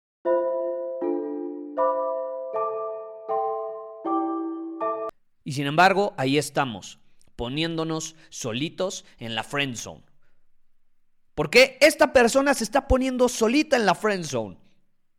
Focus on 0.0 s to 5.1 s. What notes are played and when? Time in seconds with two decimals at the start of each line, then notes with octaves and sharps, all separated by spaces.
0.25 F4 C5 E5 B5
1.02 D4 F4 A4
1.77 C5 E5 B5 D6
2.53 A4 E5 A5 D6
3.29 A4 E5 G5 C6
4.05 E4 G4 D5 G5 D6
4.81 A4 E5 A5 D6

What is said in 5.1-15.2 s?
Y sin embargo, ahí estamos, poniéndonos solitos en la friend zone. Porque esta persona se está poniendo solita en la friend zone.